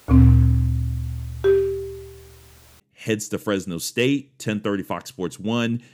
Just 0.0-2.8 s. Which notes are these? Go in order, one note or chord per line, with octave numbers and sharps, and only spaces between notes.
D2 A#2 C4
G4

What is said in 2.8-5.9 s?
heads to Fresno State, 1030 Fox Sports 1.